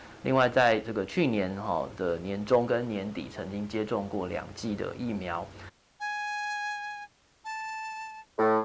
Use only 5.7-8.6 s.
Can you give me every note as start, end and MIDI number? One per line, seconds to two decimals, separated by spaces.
6.00 7.03 80
7.45 8.20 81
8.38 8.59 45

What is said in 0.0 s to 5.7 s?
另外，在这个去年哈的年中跟年底，曾经接种过两剂的疫苗。